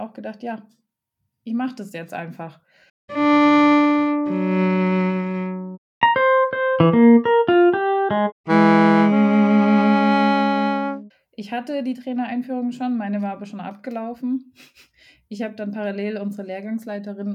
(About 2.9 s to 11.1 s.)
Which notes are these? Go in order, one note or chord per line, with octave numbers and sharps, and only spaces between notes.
D4
F#3
A#5
C5
C5
E3
A#3
A#4
F4
G4
G#3
E3 G#3
C#4